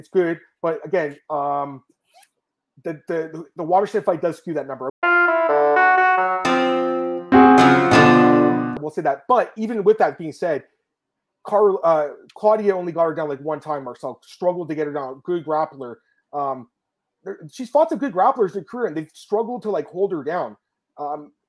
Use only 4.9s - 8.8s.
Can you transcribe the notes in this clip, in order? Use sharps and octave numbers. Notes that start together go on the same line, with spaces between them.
F4
E4
D3
F#4
F#4
F#3
F3 C4
C4 F#4 G#4
C#3 F3 F#3
B2 D3 F3 G3